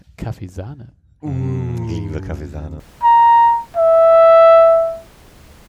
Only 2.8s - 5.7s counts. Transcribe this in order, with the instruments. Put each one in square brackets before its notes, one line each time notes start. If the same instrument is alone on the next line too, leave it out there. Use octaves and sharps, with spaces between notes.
[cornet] A#5
E5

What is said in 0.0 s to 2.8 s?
Kaffeesahne. Ich liebe Kaffeesahne.